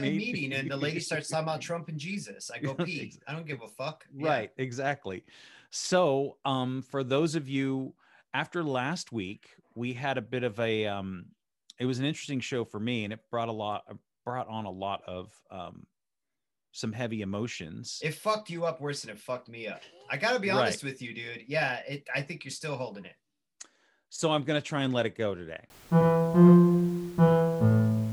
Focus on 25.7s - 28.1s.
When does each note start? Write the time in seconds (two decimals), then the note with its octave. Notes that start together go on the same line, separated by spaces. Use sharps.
25.92 E3
26.34 F3
27.18 E3
27.61 A2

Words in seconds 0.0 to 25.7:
a meeting and the lady starts talking about Trump and Jesus. I go pee. I don't give a fuck. Yeah. Right, exactly. So, um, for those of you after last week, we had a bit of a um, it was an interesting show for me, and it brought a lot brought on a lot of um, some heavy emotions. It fucked you up worse than it fucked me up. I gotta be Right. honest with you, dude. Yeah, it. I think you're still holding it. so I'm gonna try and let it go today.